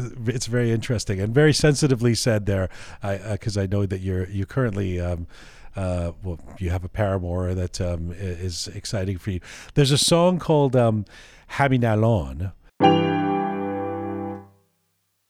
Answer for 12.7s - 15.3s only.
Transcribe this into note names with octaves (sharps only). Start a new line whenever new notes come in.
G2 E3 G4 G5 F7